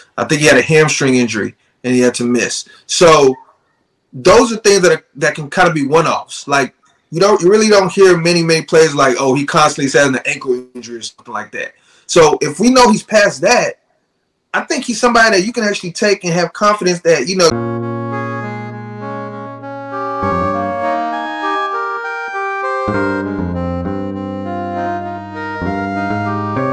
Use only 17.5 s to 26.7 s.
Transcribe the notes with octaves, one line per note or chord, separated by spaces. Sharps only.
A#2 C#4
C#4
G#4
G#3
G#3
C#4
C#4
C#4
G4
G2 C#5
F2
G2
A#3
D#4
G#5
G4
A#4
G5
G4
C5
G#2
G2 A#4
G#3
F2
C4
G2 C4
C4
F4
D#4
D#4
A#4
F2
G2 F5
D#4
G#2
G4
C3 C#5